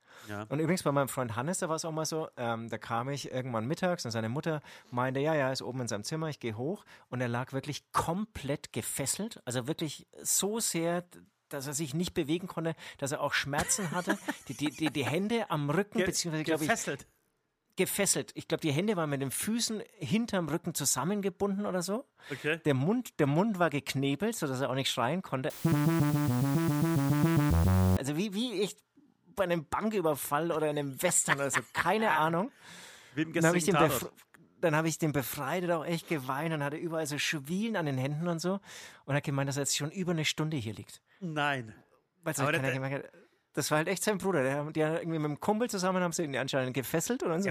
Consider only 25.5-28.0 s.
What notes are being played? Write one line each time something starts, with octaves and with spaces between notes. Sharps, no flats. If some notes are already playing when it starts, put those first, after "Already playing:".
E3
D3
E3
D3
D3
B2
C#3
E3
D3
E3
C#3
D3
E3
D3
E2
F#2